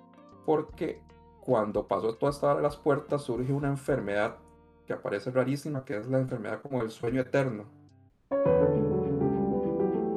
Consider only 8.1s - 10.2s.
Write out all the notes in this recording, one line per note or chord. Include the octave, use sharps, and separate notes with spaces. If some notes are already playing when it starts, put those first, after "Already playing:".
C#4 C#5
E2 B4
D3 A4
E1
F#3
C#3
C#2 G4
G3
B3
E3
F#3 G4
A3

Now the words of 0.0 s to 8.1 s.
Porque cuando pasó toda esta hora de las puertas surge una enfermedad que aparece rarísima, que es la enfermedad como del sueño eterno.